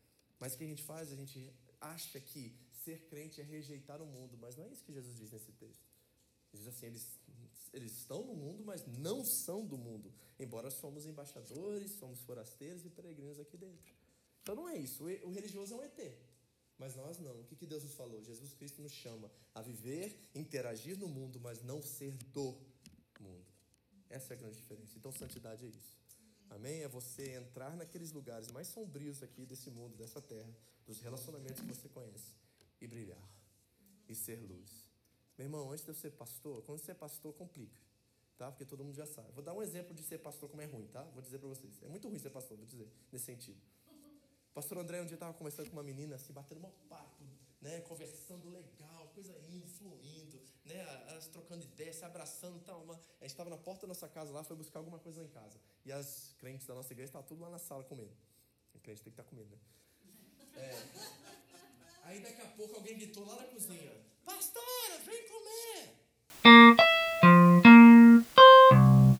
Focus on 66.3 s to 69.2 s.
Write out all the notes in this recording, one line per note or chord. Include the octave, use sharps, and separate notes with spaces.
A#3
E5
F3
A#3
C5
C2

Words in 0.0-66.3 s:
Mas o que a gente faz? A gente acha que ser crente é rejeitar o mundo, mas não é isso que Jesus diz nesse texto. Diz assim: eles, eles estão no mundo, mas não são do mundo, embora somos embaixadores, somos forasteiros e peregrinos aqui dentro. Então não é isso. O religioso é um ET. Mas nós não. O que, que Deus nos falou? Jesus Cristo nos chama a viver, interagir no mundo, mas não ser do mundo. Essa é a grande diferença. Então, santidade é isso. Amém? É você entrar naqueles lugares mais sombrios aqui desse mundo, dessa terra, dos relacionamentos que você conhece, e brilhar, e ser luz. Meu irmão, antes de eu ser pastor, quando você é pastor, complica, tá? Porque todo mundo já sabe. Vou dar um exemplo de ser pastor como é ruim, tá? Vou dizer para vocês. É muito ruim ser pastor, vou dizer, nesse sentido pastor André um dia estava conversando com uma menina, assim, batendo um papo, né? Conversando legal, coisa indo, fluindo, né? Elas trocando ideias, se abraçando tal. Uma... A gente estava na porta da nossa casa lá, foi buscar alguma coisa lá em casa. E as crentes da nossa igreja estavam tudo lá na sala comendo. A crente tem que estar tá comendo, né? É. Aí daqui a pouco alguém gritou lá na cozinha: Pastora, vem comer!